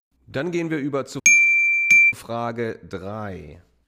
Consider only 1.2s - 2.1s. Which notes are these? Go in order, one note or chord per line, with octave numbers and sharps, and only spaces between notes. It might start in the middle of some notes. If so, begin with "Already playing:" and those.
D7
D7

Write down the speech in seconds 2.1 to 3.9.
Frage drei.